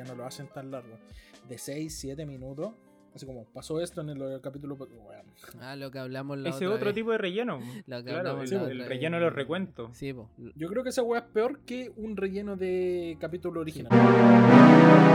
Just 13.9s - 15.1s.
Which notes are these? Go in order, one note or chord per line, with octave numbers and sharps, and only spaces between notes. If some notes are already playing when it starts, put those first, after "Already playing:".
Already playing: B2 G3 A#3
C#3 E3 G3 B3 D#4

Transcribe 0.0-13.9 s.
no lo hacen tan largo, de 6, 7 minutos Así como pasó esto en el, capítulo. Ah, lo que hablamos la Ese otro tipo de relleno. claro, el, relleno de los recuentos. Sí, Yo creo que esa weá es peor que un relleno de capítulo original.